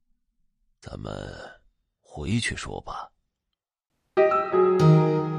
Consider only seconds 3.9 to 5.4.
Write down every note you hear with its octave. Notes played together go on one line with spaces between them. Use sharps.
G4 D#5
E6
F#3 G#4
D#3 A#4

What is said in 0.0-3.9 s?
咱们回去说吧。